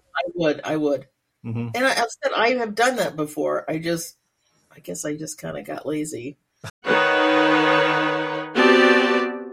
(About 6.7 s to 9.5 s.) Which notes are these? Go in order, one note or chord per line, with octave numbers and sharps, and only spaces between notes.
D#3 D#4 B4 C#5 F#5
B3 C4 F#4 G4 D5 A5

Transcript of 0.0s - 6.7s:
I would, I would, hmm and I, I've said I have done that before. I just, I guess I just kind of got lazy,